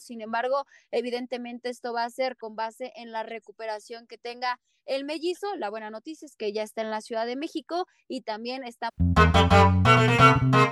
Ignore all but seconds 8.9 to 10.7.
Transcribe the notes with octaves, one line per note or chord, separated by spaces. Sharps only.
F2
E2 G#3 A#3
F2 G3 A3
F#2 G3 A3
B2 A3 B3
A3
A#3
C3 A3 B3
C#3
C3
G#3 A#3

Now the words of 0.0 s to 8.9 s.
Sin embargo, evidentemente esto va a ser con base en la recuperación que tenga el mellizo. La buena noticia es que ya está en la Ciudad de México y también está